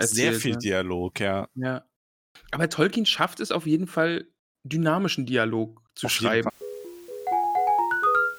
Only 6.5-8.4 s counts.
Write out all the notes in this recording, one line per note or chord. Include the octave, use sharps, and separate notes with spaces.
G#4 B4
F4
G#4 B4
F#5
F4 G#5
G#5
G#4 B4 F#5
G#5
F4 A#5
F#6
G#4 B4 D#6
F6